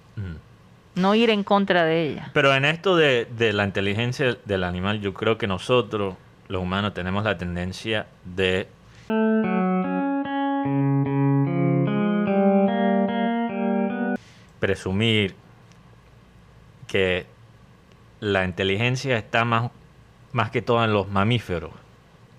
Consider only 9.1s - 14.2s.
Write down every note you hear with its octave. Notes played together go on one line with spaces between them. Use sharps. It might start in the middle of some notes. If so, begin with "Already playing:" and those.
Already playing: A3
F#3
C#4
C#4
C#3
C#3
F3
G#3
G3
A#3
A#3
G3
B3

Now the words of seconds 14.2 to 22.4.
presumir que la inteligencia está más, más que todo en los mamíferos.